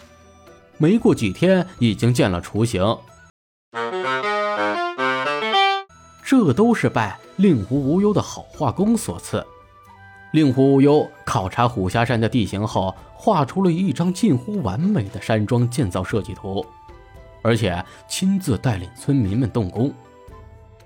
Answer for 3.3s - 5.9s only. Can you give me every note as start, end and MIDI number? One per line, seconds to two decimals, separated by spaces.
3.75 3.86 46
3.91 4.03 54
4.03 4.16 48
4.23 4.53 56
4.56 4.73 44
4.74 4.91 65
4.97 5.23 48
5.24 5.40 50
5.41 5.53 57
5.53 5.76 67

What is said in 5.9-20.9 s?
这都是拜令狐无忧的好画工所赐。令狐无忧考察虎霞山的地形后，画出了一张近乎完美的山庄建造设计图，而且亲自带领村民们动工。